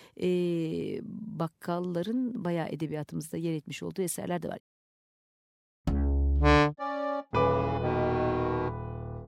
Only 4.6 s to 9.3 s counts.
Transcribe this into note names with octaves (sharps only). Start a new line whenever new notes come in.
C#2
D3
C#4 D5
D#1 C#3 E3 B4 D6
B2 D#3